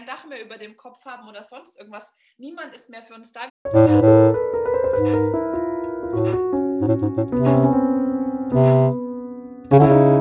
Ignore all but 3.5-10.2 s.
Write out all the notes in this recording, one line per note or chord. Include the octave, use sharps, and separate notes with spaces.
C#5
A2 D5
G#2
B4
A2
A4
A#4
B4
A#4
B4
C5
C5
G#2 B4
A#4
E4
F4
F4
A2 F#4
F#4
C#4
G#2
A2
G#2
A2
C3 B3
C#4
C4
C#4
C4
C3 B3
C#3 C#4
D3
E4
C#3 D#4